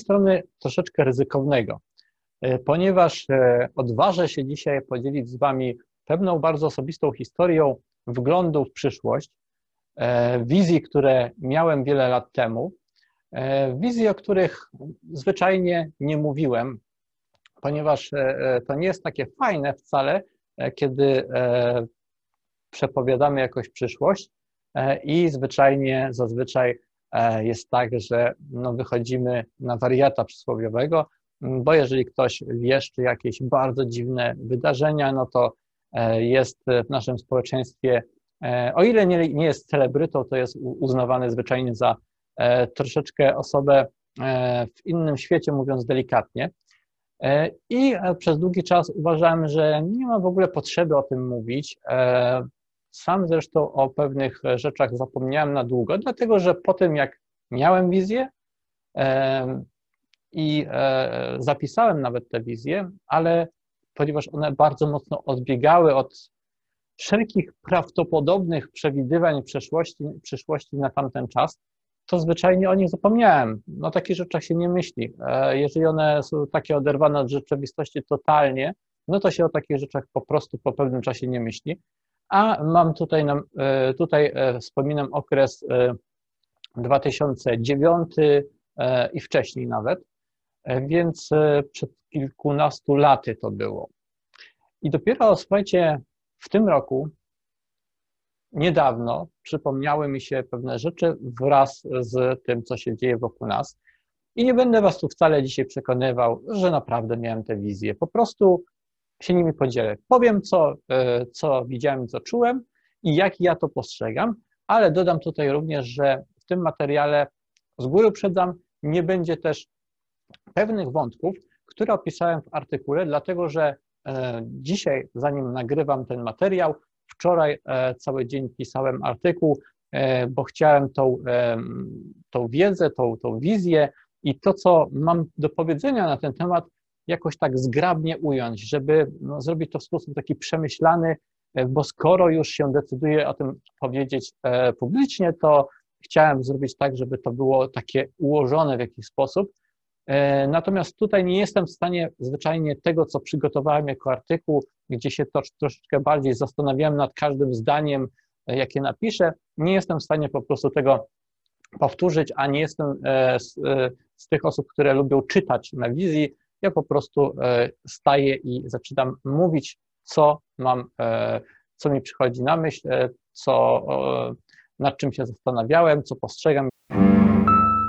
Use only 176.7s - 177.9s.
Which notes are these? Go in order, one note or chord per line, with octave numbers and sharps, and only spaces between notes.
D2 G2
E6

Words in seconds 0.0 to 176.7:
strony troszeczkę ryzykownego, e, ponieważ e, odważę się dzisiaj podzielić z Wami pewną bardzo osobistą historią wglądu w przyszłość, wizji, które miałem wiele lat temu, wizji, o których zwyczajnie nie mówiłem, ponieważ to nie jest takie fajne wcale, kiedy przepowiadamy jakoś przyszłość e, i zwyczajnie, zazwyczaj e, jest tak, że no wychodzimy na wariata przysłowiowego, bo jeżeli ktoś wieszczy jakieś bardzo dziwne wydarzenia, no to e, jest w naszym społeczeństwie, o ile nie, nie jest celebrytą, to jest uznawany zwyczajnie za troszeczkę osobę w innym świecie, mówiąc delikatnie. I przez długi czas uważałem, że nie ma w ogóle potrzeby o tym mówić. Sam zresztą o pewnych rzeczach zapomniałem na długo, dlatego że po tym, jak miałem wizję i e, zapisałem nawet te wizje, ale ponieważ one bardzo mocno odbiegały od wszelkich prawdopodobnych przewidywań przyszłości, przyszłości na tamten czas, to zwyczajnie o nich zapomniałem. No, takich rzeczach się nie myśli. E, jeżeli one są takie oderwane od rzeczywistości totalnie, no to się o takich rzeczach po prostu po pewnym czasie nie myśli. A mam tutaj, e, tutaj e, wspominam okres 2009 e, i wcześniej nawet, więc przed kilkunastu laty to było. I dopiero, słuchajcie, w tym roku, niedawno, przypomniały mi się pewne rzeczy wraz z tym, co się dzieje wokół nas. I nie będę Was tu wcale dzisiaj przekonywał, że naprawdę miałem tę wizję. Po prostu się nimi podzielę. Powiem, co, e, co widziałem, co czułem i jak ja to postrzegam, ale dodam tutaj również, że w tym materiale z góry uprzedzam, nie będzie też pewnych wątków, które opisałem w artykule, dlatego że e, dzisiaj, zanim nagrywam ten materiał, wczoraj e, cały dzień pisałem artykuł, bo chciałem tą, tą wiedzę, tą, tą wizję i to, co mam do powiedzenia na ten temat, jakoś tak zgrabnie ująć, żeby no, zrobić to w sposób taki przemyślany, e, bo skoro już się decyduję o tym powiedzieć e, publicznie, to chciałem zrobić tak, żeby to było takie ułożone w jakiś sposób. E, natomiast tutaj nie jestem w stanie zwyczajnie tego, co przygotowałem jako artykuł, gdzie się to, troszeczkę bardziej zastanawiałem nad każdym zdaniem, jakie napiszę, nie jestem w stanie po prostu tego powtórzyć, a nie jestem z, z tych osób, które lubią czytać na wizji, ja po prostu e, staję i zaczynam mówić, co mam, e, co mi przychodzi na myśl, e, co, nad czym się zastanawiałem, co postrzegam